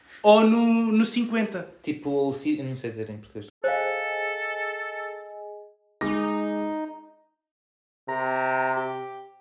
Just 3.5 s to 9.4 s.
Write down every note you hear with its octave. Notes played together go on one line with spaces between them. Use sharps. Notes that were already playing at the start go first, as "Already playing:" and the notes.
G#4 A4 C5 D#5 F5 G#5
G#3 D#4 D6 A#6
C3 A#5
G4